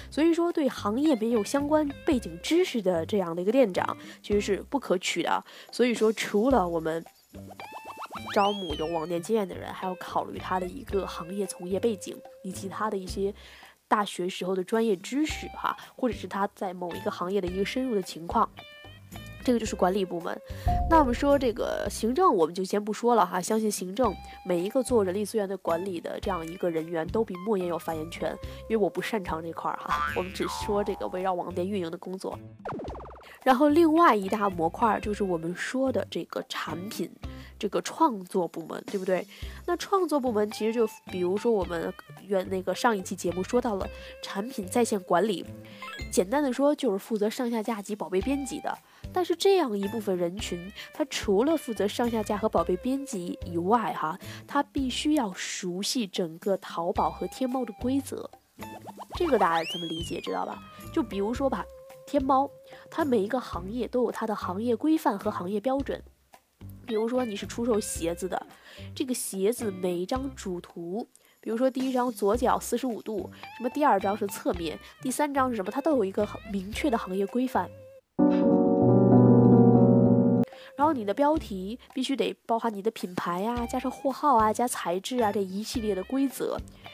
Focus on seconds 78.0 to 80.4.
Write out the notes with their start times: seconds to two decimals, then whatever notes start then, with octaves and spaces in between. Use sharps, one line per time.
78.19 F#3 B3 D4
78.42 A#3 C#4
78.50 F#3
78.66 A#3
78.81 B2
78.88 G3
79.12 B2 B3
79.25 A#3
79.39 F#3 G3
79.52 A#3
79.75 F#3
80.06 B2